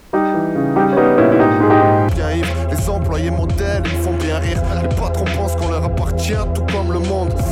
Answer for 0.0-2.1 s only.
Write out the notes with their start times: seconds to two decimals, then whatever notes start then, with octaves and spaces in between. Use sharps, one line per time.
0.13 G3 D#4 G4
0.34 E3
0.55 C#3
0.76 G3 D#4 G4
0.93 C#4
0.97 G3 B3 D#4
1.18 A#2 C#4 E4
1.32 E4
1.39 G#2 D#4 G4
1.60 G#2 G#4
1.70 D#4 G4
1.80 G#2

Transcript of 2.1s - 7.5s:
bien ivre Les employés modèles, ils font bien rire. Les patrons pensent qu'on leur appartient tout comme le monde.